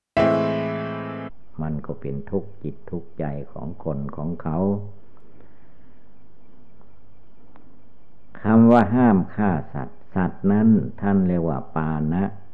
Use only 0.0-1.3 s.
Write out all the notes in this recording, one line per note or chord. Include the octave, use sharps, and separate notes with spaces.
A2 E3 G#3 C4 E5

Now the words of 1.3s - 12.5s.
มันก็เป็นทุกข์จิตทุกข์ใจของคนของเขาคำว่าห้ามฆ่าสัตว์ สัตว์นั้นท่านเรียกว่าปานะ